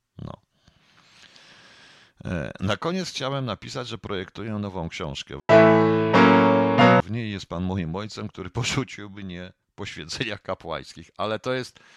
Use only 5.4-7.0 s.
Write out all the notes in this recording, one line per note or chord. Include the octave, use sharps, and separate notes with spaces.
A2 E3 A3 E5
A2 F#3 A#3 C#4
B2 F#3 B3 F5